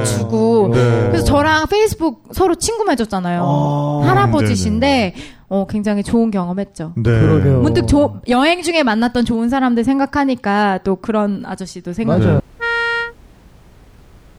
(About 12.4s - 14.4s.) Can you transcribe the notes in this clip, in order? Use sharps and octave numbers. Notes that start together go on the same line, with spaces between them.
A#4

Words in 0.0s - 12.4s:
주고. 네. 그래서 저랑 페이스북 서로 친구 맺었잖아요. 아, 할아버지신데 어, 굉장히 좋은 경험했죠. 네. 그러게요. 문득 조- 여행 중에 만났던 좋은 사람들 생각하니까 또 그런 아저씨도 생각이 맞아요.